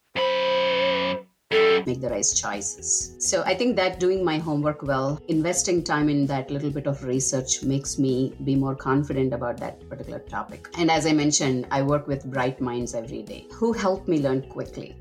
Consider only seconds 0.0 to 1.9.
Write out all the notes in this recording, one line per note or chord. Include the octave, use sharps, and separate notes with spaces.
F#2 C5 B5
F#2 G3 A4